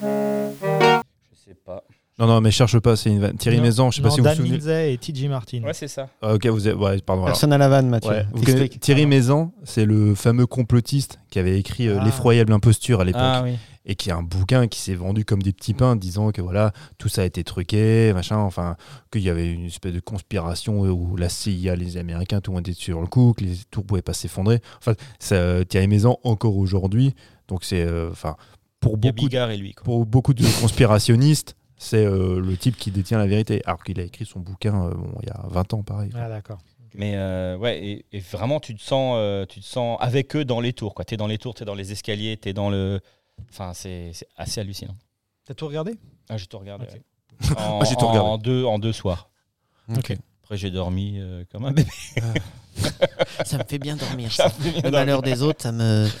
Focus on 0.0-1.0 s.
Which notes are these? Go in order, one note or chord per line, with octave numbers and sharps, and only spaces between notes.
C#3 G#3
D#3 G3
A#3 F#4 A#4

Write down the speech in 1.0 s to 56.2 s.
Je sais pas. Non, non, mais cherche pas, c'est une vanne. Thierry Non, Maison, je sais pas si vous vous Dan souvenez. Lindsay et TJ Martin. Ouais, c'est ça. Ah, ok, vous êtes. Ouais, pardon. alors. Personne à la vanne, Mathieu. Ouais, vous Thierry Maison, c'est le fameux complotiste qui avait écrit euh, Ah. L'effroyable imposture à l'époque. Ah oui. Et qui est un bouquin qui s'est vendu comme des petits pains, disant que voilà, tout ça a été truqué, machin, enfin, qu'il y avait une espèce de conspiration où la CIA, les Américains, tout le monde était sur le coup, que les tours pouvaient pas s'effondrer. Enfin, ça, Thierry Maison, encore aujourd'hui, donc c'est, euh, enfin, pour beaucoup, de, Bigard et lui. Quoi. pour beaucoup de conspirationnistes, c'est euh, le type qui détient la vérité, alors qu'il a écrit son bouquin euh, bon, il y a 20 ans, pareil. Ah, d'accord. Mais euh, ouais, et, et vraiment, tu te sens, euh, tu te sens avec eux dans les tours. Tu es dans les tours, tu es dans les escaliers, tu es dans le. Enfin, c'est c'est assez hallucinant. T'as tout regardé? Ah, j'ai tout regardé. Ok. ouais. En, tout regardé. En deux, en deux soirs. Ok. Après, j'ai dormi euh, comme un bébé. Ça me fait bien dormir. Ça fait bien Le dormir. malheur des autres, ça me...